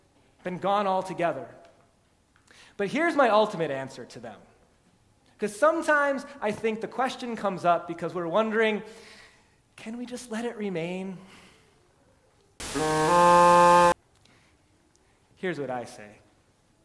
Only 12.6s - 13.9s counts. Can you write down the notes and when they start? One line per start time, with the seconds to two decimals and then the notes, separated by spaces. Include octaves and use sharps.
12.75 C#3
12.79 D#3
13.08 F3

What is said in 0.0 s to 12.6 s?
been gone altogether. But here's my ultimate answer to them. Because sometimes I think the question comes up because we're wondering can we just let it remain?